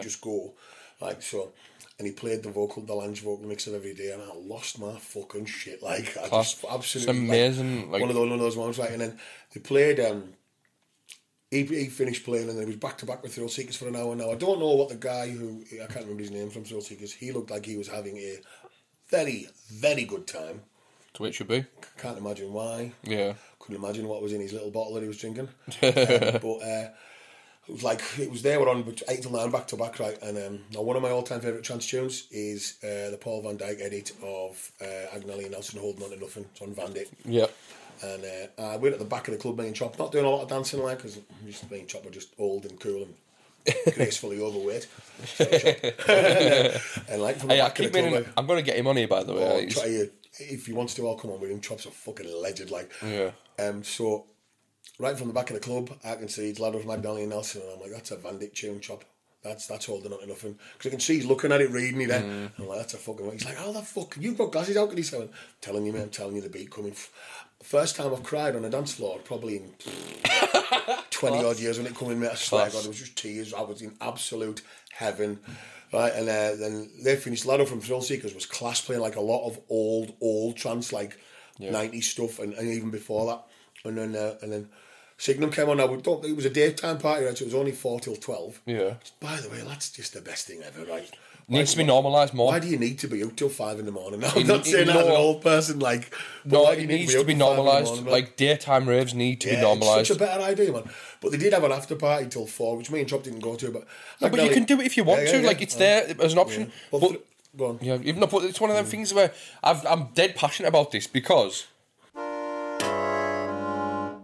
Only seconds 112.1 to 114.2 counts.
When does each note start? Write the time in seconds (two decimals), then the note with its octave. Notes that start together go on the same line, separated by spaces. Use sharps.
112.15 D4 F4 A#4
112.80 G2 F4 G#4 C#5 E5
113.46 G#3 C#4 F4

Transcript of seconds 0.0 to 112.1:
to just go, like so. And he played the vocal, the Lange vocal mix of every day, and I lost my fucking shit. Like I Class. just absolutely It's amazing, like- one of those one of those moments, right? And then they played. um he, he finished playing and then he was back to back with Thrill Seekers for an hour. Now I don't know what the guy who I can't remember his name from Thrill Seekers. He looked like he was having a very very good time. To which should be. Can't imagine why. Yeah. Couldn't imagine what was in his little bottle that he was drinking. um, but uh, it was like it was there. We're on eight till nine back to back, right? And um, now one of my all-time favourite trance tunes is uh, the Paul Van Dyk edit of uh, Agnelli and Nelson holding on to nothing. It's on Vandit. Yeah. And uh, I went at the back of the club, and Chop, not doing a lot of dancing like, because me and Chop are just old and cool and gracefully overweight. And, like from Hey, I keep club, meaning, like, I'm going to get him on here, by the way. Oh, try you, if he wants to, I'll come on with him. Chop's a fucking legend, like. Yeah. Um. So, right from the back of the club, I can see it's Lad of Magdalene and Nelson, and I'm like, that's a Vandit tune, Chop. That's that's holding on to nothing. Because I can see he's looking at it, reading it. Then I'm like, that's a fucking. He's like, how the fuck? You've got glasses. How can he say? it?" Telling you, man. I'm telling you, the beat coming. First time I've cried on a dance floor, probably in 20 odd years when it come in, mate. I swear. God, it was just tears. I was in absolute heaven. Right, and uh, then they finished. Lado from Thrill Seekers was class playing like a lot of old, old trance, like 90s stuff, and, and even before that. And then, uh, and then Signum came on. Now, we don't, it was a daytime party, right? So it was only 4 till 12. Yeah. By the way, that's just the best thing ever, right? Needs to be normalised more. Why do you need to be out till 5 in the morning? I'm not saying that as an old person, like, No, it needs to be till 5 in the normalised. Like, daytime raves need to be normalised. It's such a better idea, man. But they did have an after party till four, which me and Chop didn't go to. But No, but you can do it if you want Yeah, to. yeah, like yeah. it's there as an option. But th- go on. yeah, even but it's one of them mm. things where I've, I'm dead passionate about this because